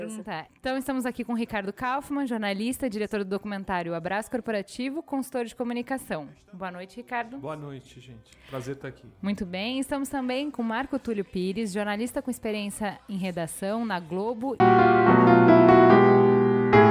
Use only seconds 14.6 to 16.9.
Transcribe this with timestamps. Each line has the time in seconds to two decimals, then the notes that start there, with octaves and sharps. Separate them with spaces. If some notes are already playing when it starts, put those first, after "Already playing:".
Already playing: A#2 G3 F#4 G4
14.78 F4
15.06 B2 F#3 A3 F#4
15.27 F4
15.48 E4
15.68 F#4
15.90 B2 G#3 G4
16.73 A2 G#4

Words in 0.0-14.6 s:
Perguntar. Então, estamos aqui com o Ricardo Kaufmann, jornalista, diretor do documentário Abraço Corporativo, consultor de comunicação. Boa noite, Ricardo. Boa noite, gente. Prazer estar aqui. Muito bem, estamos também com Marco Túlio Pires, jornalista com experiência em redação na Globo